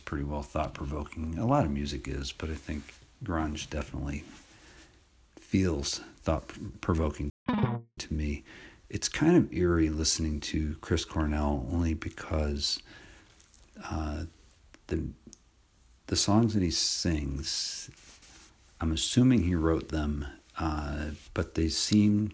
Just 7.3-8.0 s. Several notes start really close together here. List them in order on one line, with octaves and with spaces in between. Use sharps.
B3 G#3 A#3 A#2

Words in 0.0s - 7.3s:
pretty well thought provoking. A lot of music is, but I think grunge definitely feels thought provoking